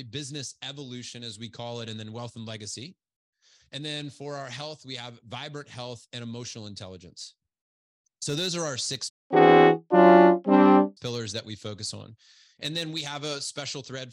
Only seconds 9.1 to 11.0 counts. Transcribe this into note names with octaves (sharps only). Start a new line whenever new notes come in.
E3 B3 C4 D4 F#4 G#4
F#3 C#4 D4 F4
G3 C4 D4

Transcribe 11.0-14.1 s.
pillars that we focus on. And then we have a special thread